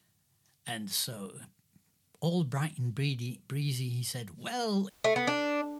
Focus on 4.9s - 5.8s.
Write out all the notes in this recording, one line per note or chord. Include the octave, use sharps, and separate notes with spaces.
A3
B3
D4